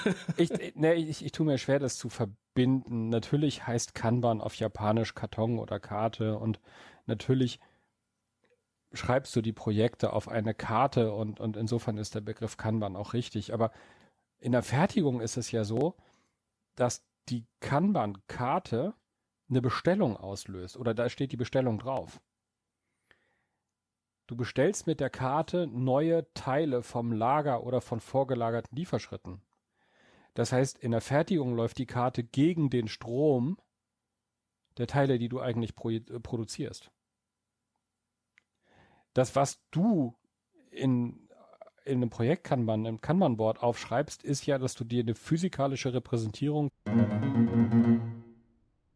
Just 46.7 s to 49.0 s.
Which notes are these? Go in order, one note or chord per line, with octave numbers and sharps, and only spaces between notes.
G#2
A#2
G#2
G#2
C#3
A#2
F#2
A#2
G#2
A#2
G#2
A#2